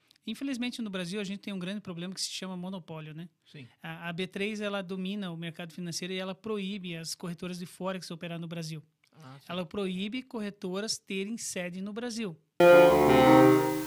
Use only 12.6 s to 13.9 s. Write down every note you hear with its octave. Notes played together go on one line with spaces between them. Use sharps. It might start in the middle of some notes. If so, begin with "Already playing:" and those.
Already playing: F3
D2
D2
C3
D#3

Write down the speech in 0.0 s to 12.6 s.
infelizmente no Brasil a gente tem um grande problema que se chama monopólio, né? Sim. A, a B3 ela domina o mercado financeiro e ela proíbe as corretoras de forex operar no Brasil. Ah, ela proíbe corretoras terem sede no Brasil.